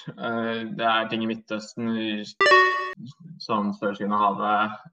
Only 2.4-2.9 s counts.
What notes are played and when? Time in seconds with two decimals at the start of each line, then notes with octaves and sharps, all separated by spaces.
2.41 G4
2.46 D5
2.51 F#4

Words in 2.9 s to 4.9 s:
som Sør-Kina-havet